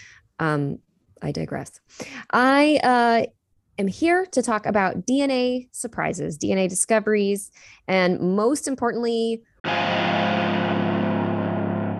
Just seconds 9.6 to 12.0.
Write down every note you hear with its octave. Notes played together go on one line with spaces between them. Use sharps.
G#2 F3 G#3 C4 G#4 F5